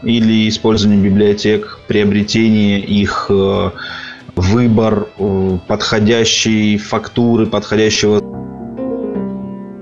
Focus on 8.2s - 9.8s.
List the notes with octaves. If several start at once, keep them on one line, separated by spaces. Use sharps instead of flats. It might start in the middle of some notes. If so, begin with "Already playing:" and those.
Already playing: C2 G3 A#3
C2
A#2
C4
A#2 A#3
G#3
C2 G3
C2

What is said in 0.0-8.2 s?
или использование библиотек, приобретение их, э, выбор э, подходящей фактуры, подходящего